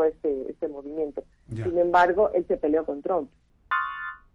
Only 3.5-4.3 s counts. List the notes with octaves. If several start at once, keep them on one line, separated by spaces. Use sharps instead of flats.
C6 C#6 D#6 F6 F#6 A6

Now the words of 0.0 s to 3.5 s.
este, este movimiento. Sin embargo, él se peleó con Trump.